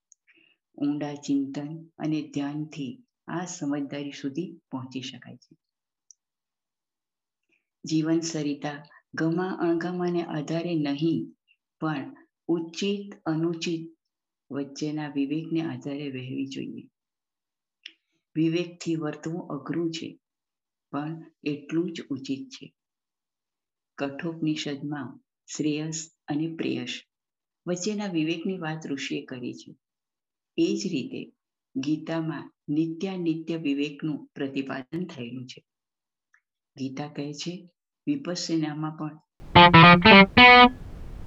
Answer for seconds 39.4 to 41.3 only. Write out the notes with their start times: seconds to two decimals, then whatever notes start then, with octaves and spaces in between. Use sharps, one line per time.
39.56 F3
39.74 E3
39.84 F3
40.06 A3
40.11 G3
40.38 B3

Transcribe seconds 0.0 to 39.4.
ઊંડા ચિંતન અને ધ્યાનથી આ સમજદારી સુધી પહોંચી શકાય છે. જીવન સરિતા ગમા અણગમાને આધારે નહીં, પણ ઉચિત અનુચિત વચ્ચેના વિવેકને આધારે વહેવી જોઈએ. વિવેકથી વર્તવું અઘરું છે, પણ એટલું જ ઉચિત છે. કઠોપનિષદમાં શ્રેયસ અને પ્રેયસ વચ્ચેના વિવેકની વાત ઋષિએ કરી છે. એ જ રીતે ગીતામાં નિત્યાનિત્ય વિવેકનું પ્રતિપાદન થયેલું છે. ગીતા કહે છે, વિપસ્યનામાં પણ